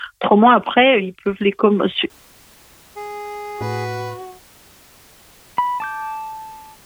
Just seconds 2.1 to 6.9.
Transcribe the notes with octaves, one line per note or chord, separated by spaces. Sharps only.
G#4
A2 F#4 B4
B5
A5 D6 G6